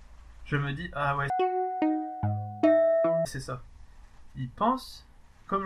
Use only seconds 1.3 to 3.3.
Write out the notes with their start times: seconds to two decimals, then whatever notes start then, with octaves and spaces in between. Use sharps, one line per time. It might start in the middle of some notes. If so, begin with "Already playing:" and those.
Already playing: F#5
1.39 F#4
1.82 D#4
2.23 G#2
2.63 D#4 E5
3.04 E3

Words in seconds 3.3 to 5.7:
c'est ça. Il pense comme